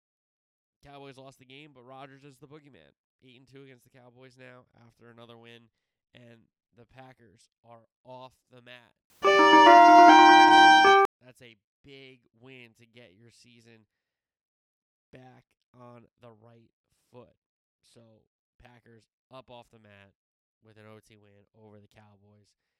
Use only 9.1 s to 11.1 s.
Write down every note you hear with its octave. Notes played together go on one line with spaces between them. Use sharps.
G4 D5
D#4
D#4
F4 F5
D#4
D#4
F4
D#4 G5
F4
F4
D#4
G5
G4